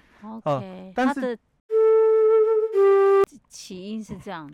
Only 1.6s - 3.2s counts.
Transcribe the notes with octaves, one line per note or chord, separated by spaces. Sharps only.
A4
G4